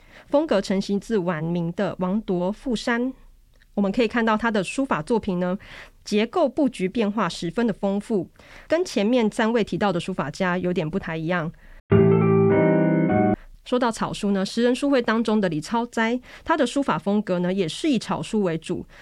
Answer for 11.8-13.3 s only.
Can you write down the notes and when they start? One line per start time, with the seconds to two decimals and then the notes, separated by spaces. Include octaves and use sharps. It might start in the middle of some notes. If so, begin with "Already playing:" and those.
11.92 A2 E3 A3 G4
12.12 A4
12.21 G4
12.50 E3 G3 C4 D#4
13.09 A2 G3 D#4 F#4